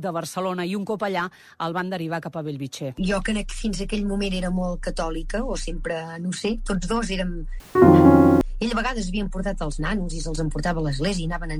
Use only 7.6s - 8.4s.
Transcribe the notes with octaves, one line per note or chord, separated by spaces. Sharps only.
F#4
F2 D#3 F#3 F4
C#4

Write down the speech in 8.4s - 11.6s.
Ell a vegades havien portat els nanos i se'ls emportava a l'església i anaven a